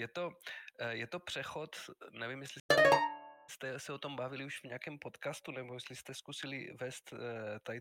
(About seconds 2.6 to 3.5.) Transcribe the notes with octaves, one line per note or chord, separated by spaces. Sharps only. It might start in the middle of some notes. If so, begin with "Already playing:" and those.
D5
D#5
C#5
A#5